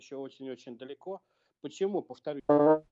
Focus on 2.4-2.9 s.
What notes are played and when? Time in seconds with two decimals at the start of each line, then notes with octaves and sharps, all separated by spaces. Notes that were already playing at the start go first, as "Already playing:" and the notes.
2.49 D3
2.59 D3
2.67 D#3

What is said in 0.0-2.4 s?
еще очень-очень далеко. Почему, повторю,